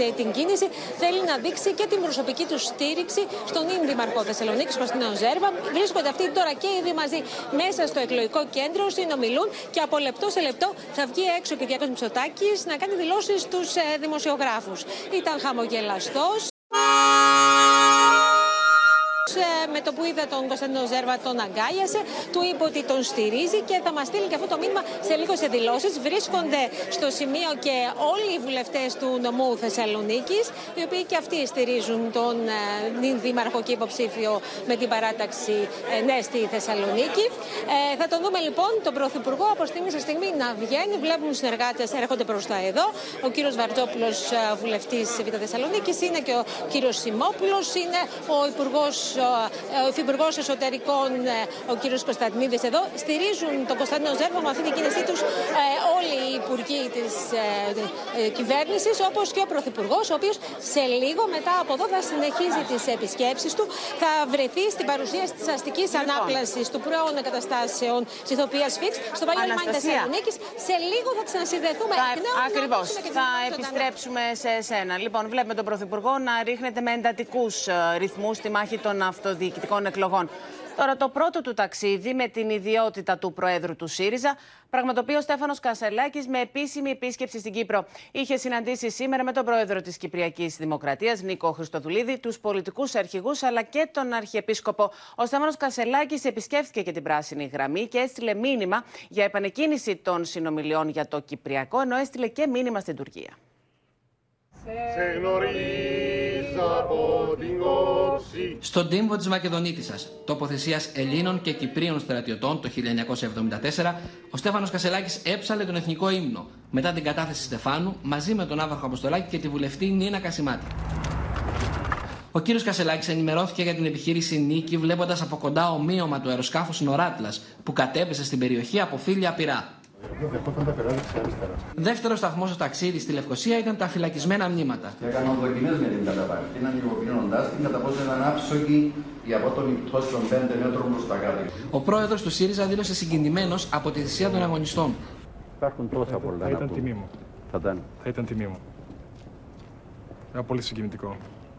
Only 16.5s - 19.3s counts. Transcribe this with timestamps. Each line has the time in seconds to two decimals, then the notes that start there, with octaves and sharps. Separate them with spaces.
16.74 C#4 G#4 A#4
18.11 D#5 F6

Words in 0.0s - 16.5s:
την κίνηση θέλει να δείξει και την προσωπική του στήριξη στον νυν Δήμαρχο Θεσσαλονίκης, Κωνσταντίνο Ζέρβα. Βρίσκονται αυτοί τώρα και οι δύο μαζί μέσα στο εκλογικό κέντρο, συνομιλούν και από λεπτό σε λεπτό θα βγει έξω ο Κυριάκος Μητσοτάκης να κάνει δηλώσεις στους δημοσιογράφους δημοσιογράφους. Ήταν χαμογελαστός.